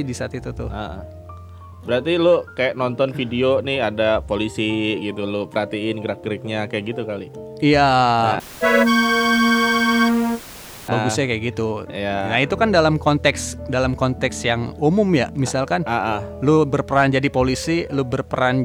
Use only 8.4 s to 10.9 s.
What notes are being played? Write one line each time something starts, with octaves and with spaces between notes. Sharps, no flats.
A#3 B4 C#5 E5
C#6 G6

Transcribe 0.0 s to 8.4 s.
di saat itu tuh Ah. Berarti lu kayak nonton video nih ada polisi gitu lu perhatiin gerak-geriknya kayak gitu kali. iya Ah.